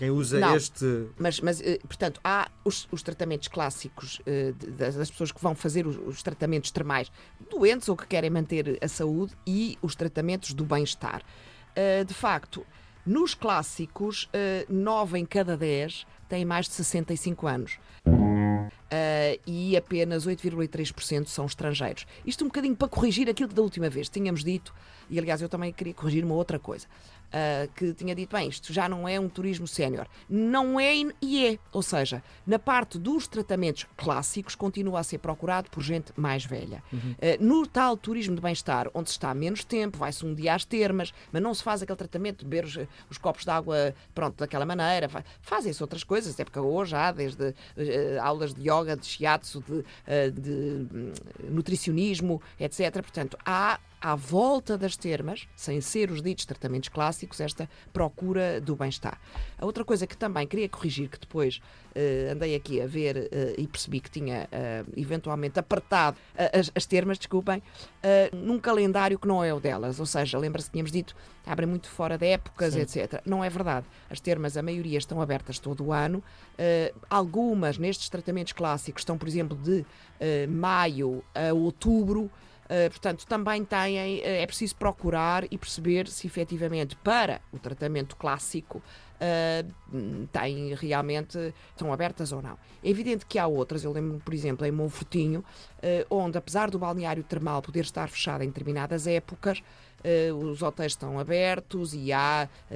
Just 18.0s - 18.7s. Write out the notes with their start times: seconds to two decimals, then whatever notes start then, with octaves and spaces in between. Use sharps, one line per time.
18.06 E2
18.13 B2
18.19 G#2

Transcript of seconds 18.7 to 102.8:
uh, e apenas 8,3% são estrangeiros. Isto um bocadinho para corrigir aquilo que da última vez tínhamos dito, e aliás eu também queria corrigir uma outra coisa. Uh, que tinha dito, bem, isto já não é um turismo sénior. Não é e é. Ou seja, na parte dos tratamentos clássicos, continua a ser procurado por gente mais velha. Uhum. Uh, no tal turismo de bem-estar, onde se está menos tempo, vai-se um dia às termas, mas não se faz aquele tratamento de beber os, os copos de água, pronto, daquela maneira. Fazem-se outras coisas, até porque hoje há desde aulas de yoga, de shiatsu, de, de hum, nutricionismo, etc. Portanto, há à volta das termas, sem ser os ditos tratamentos clássicos, esta procura do bem-estar. A outra coisa que também queria corrigir, que depois uh, andei aqui a ver uh, e percebi que tinha uh, eventualmente apertado as, as, termas, desculpem, num calendário que não é o delas. Ou seja, lembra-se que tínhamos dito, abrem muito fora de épocas, Sim. etc. Não é verdade. As termas, a maioria, estão abertas todo o ano. algumas, nestes tratamentos clássicos, estão, por exemplo, de maio a outubro. Uh, portanto, também têm, uh, é preciso procurar e perceber se efetivamente para o tratamento clássico uh, têm realmente, estão abertas ou não. É evidente que há outras, eu lembro por exemplo, em Monfortinho, onde apesar do balneário termal poder estar fechado em determinadas épocas, os hotéis estão abertos e há,